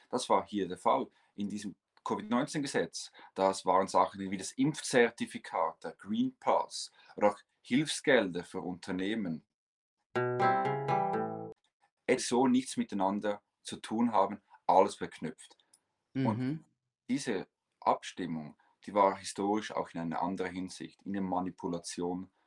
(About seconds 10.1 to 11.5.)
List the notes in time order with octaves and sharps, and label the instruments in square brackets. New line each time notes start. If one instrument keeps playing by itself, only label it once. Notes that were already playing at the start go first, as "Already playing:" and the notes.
[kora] B2
G3 C4 E4
C#3
E3 G3
A2